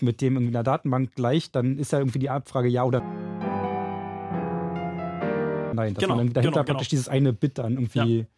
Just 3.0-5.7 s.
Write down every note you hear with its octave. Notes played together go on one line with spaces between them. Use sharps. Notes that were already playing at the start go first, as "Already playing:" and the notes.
Already playing: G#2 F3 G#3 G#5
G2 E3 G3 B3 G5
F#5
F2 C#3 E3
F5
E5
D#3 G3 A#3 D4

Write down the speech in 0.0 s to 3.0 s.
mit dem irgendwie in der Datenbank gleich, dann ist ja irgendwie die Abfrage ja oder